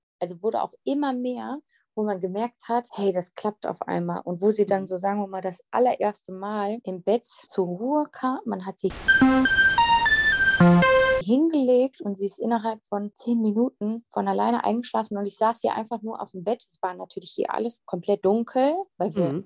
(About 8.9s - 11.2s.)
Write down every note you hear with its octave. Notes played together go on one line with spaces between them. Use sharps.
G6
C4
G6
A#5
A6
G6
F3
C5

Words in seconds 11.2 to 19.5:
hingelegt und sie ist innerhalb von zehn Minuten von alleine eingeschlafen und ich saß hier einfach nur auf dem Bett. Es war natürlich hier alles komplett dunkel, weil wir mhm.